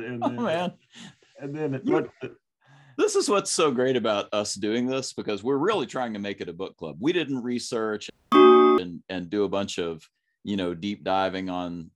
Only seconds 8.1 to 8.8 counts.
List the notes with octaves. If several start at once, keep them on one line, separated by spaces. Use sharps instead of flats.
A#3 D4 F#4 C#6 D#6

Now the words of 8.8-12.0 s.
and and do a bunch of you know deep diving on